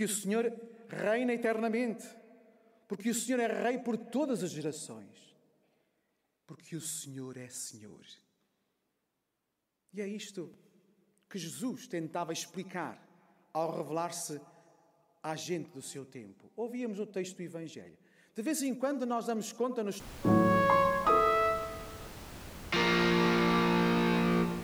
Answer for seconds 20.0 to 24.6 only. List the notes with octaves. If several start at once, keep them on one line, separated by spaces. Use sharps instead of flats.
A2 E3 F#3 C#5
C6
A4 E5 D#6
F3 A#3